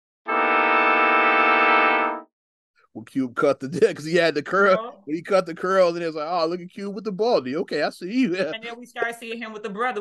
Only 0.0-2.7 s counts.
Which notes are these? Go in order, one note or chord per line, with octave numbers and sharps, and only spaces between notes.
A#3 B3 D#4 E4 G4 A4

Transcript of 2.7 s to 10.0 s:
Well, Cube cut the dick because he had the curl. Uh-huh. When he cut the curl, then it was like, oh, look at Cube with the baldy. Okay, I see you. Yeah. And then we started seeing him with the brother.